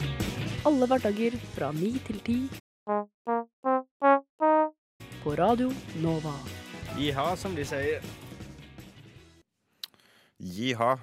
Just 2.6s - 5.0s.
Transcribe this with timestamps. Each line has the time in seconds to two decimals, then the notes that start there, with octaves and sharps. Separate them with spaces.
2.88 G#3
3.27 A#3
3.65 C4
4.03 C#4
4.41 D#4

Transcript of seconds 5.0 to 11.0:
på Radio Nova. Iha, som de sier. Jiha.